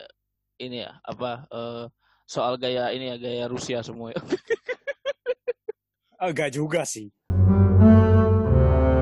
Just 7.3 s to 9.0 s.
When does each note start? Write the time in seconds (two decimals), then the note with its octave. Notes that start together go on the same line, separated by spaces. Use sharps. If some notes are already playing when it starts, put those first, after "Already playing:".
Already playing: G1 F#2
7.48 G3
7.80 A3
8.46 D2 C3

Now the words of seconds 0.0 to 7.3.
ini ya apa eh, soal gaya ini ya gaya Rusia semua ya Enggak juga sih.